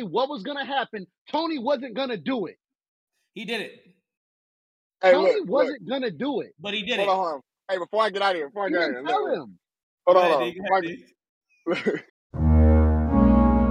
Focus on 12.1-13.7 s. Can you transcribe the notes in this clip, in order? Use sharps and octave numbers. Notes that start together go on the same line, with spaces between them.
D#2
B1 G#3 A#3 C#4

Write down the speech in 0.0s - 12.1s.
what was gonna happen, Tony wasn't gonna do it. He did it, Hey, Tony look, look. wasn't gonna do it. but he did Hold it. on. Hey, before I get out of here, before I get out of here, tell look, him. hold on, ahead, hold on. D, go Before I ahead, get-